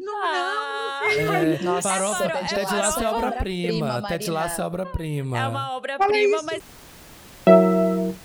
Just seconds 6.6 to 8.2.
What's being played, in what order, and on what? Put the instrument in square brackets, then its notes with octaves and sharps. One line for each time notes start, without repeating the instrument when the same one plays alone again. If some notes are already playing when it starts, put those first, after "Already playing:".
[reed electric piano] F#3 E4 A#4 [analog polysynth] E5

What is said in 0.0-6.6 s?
Não, ah, não. É, Nossa, farofa, é Ted Laço é obra-prima. Ted Laço é obra-prima. É uma obra-prima, mas.